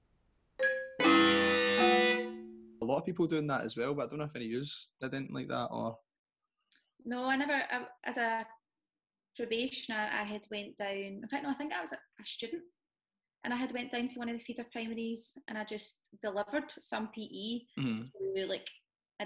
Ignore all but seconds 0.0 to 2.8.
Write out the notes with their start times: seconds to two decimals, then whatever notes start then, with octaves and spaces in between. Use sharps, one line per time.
0.59 C5 G#6
1.00 C#4 E4 B4 G5
1.78 A3 F4 F#5